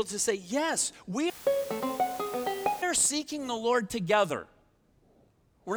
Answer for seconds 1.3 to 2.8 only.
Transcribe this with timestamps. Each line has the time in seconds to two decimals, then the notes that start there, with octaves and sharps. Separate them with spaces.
1.47 C#5
1.71 A3
1.82 C4
2.00 F#5
2.20 G#4
2.34 B3
2.46 G4
2.66 G#5